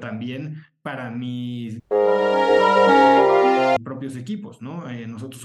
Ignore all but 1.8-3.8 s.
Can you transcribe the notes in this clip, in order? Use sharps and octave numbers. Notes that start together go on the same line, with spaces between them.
G#2 A#4
G3
G#2
C#4
G#2
G3
G#2
C#4
C3 F4
G3
G4
C4
C3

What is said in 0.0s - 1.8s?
también para mis